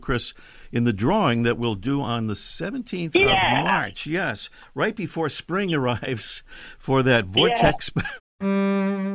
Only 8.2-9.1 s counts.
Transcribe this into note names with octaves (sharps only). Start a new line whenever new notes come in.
G3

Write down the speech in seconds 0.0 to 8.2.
Chris, in the drawing that we'll do on the seventeenth Yeah. of March. Yes, right before spring arrives for that vortex